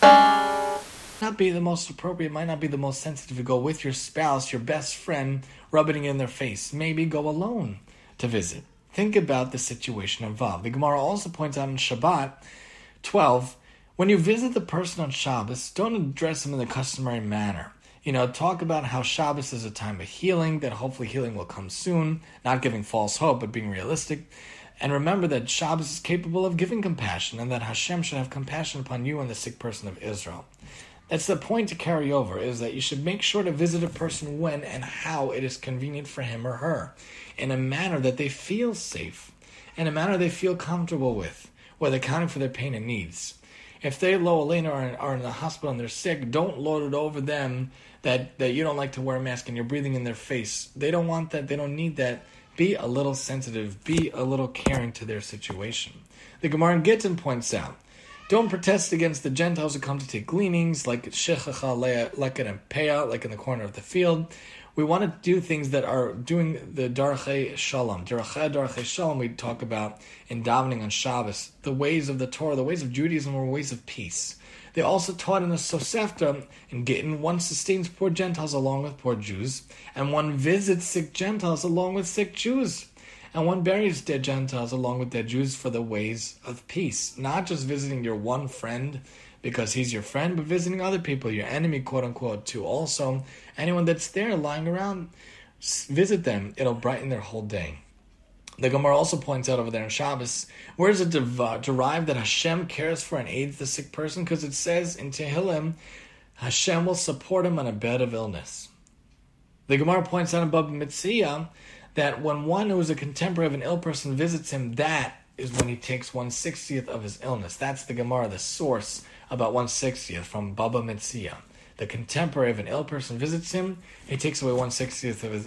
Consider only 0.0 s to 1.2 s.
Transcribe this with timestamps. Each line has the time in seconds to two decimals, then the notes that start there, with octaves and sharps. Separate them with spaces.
0.03 G3 G#3 C#4 D4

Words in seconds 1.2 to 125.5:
not be the most appropriate, it might not be the most sensitive to go with your spouse, your best friend, rubbing it in their face. Maybe go alone to visit. Think about the situation involved. The Gemara also points out in Shabbat 12 when you visit the person on Shabbos, don't address them in the customary manner. You know, talk about how Shabbos is a time of healing, that hopefully healing will come soon, not giving false hope, but being realistic. And remember that Shabbos is capable of giving compassion, and that Hashem should have compassion upon you and the sick person of Israel. That's the point to carry over, is that you should make sure to visit a person when and how it is convenient for him or her, in a manner that they feel safe, in a manner they feel comfortable with, while accounting for their pain and needs. If they lo aleinu are, are in the hospital and they're sick, don't load it over them that, that you don't like to wear a mask and you're breathing in their face. They don't want that. They don't need that. Be a little sensitive. Be a little caring to their situation. The Gemara in Gittin points out Don't protest against the Gentiles who come to take gleanings, like Shechacha, Leket, and Peah, like in the corner of the field. We want to do things that are doing the Darche Shalom. Darche Darche Shalom, we talk about in davening on Shabbos. The ways of the Torah, the ways of Judaism were ways of peace. They also taught in the Tosefta in Gittin, one sustains poor Gentiles along with poor Jews, and one visits sick Gentiles along with sick Jews and one buries dead Gentiles along with dead Jews for the ways of peace. Not just visiting your one friend because he's your friend, but visiting other people, your enemy, quote unquote, too. Also, anyone that's there lying around, visit them. It'll brighten their whole day. The Gemara also points out over there in Shabbos, where is it uh, derived that Hashem cares for and aids the sick person? Because it says in Tehillim, Hashem will support him on a bed of illness. The Gemara points out above Baba Metzia that when one who is a contemporary of an ill person visits him, that is when he takes one sixtieth of his illness. That's the Gemara, the source about one sixtieth from Baba Metzia. The contemporary of an ill person visits him, he takes away one sixtieth of his